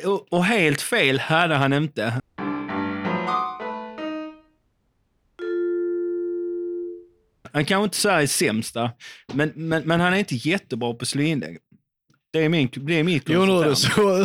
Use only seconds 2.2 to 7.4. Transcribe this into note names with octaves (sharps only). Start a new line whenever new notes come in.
C2 D3
A1 G2
F3 F#3 A3 B4
F#5 C6 D6 D#6
A3 B4
D#4
F4 A4